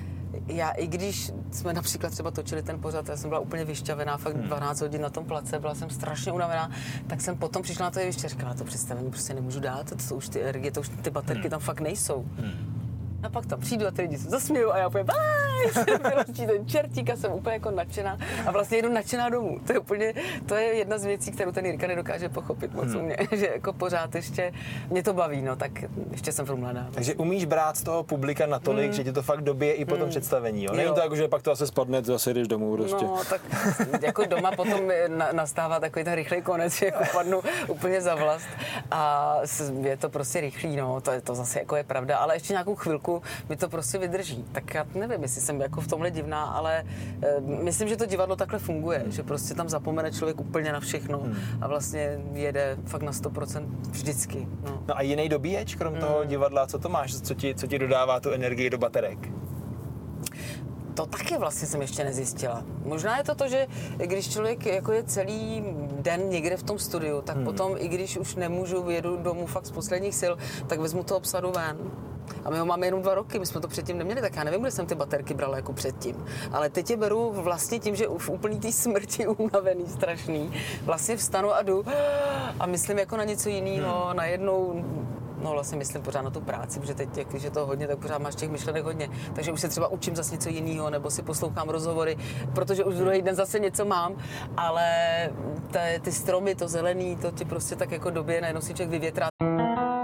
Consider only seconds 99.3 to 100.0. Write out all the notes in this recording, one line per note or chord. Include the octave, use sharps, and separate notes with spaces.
E3
A#3
B3